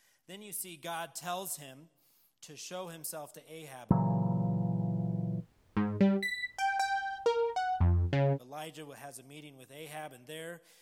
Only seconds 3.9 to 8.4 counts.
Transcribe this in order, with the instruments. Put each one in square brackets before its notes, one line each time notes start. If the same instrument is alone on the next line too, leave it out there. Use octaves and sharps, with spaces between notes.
[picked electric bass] A#2 C#3 E3 F#3
[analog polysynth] G#2
G3
B6
G5
G5
A#4
F#5
F2
C#3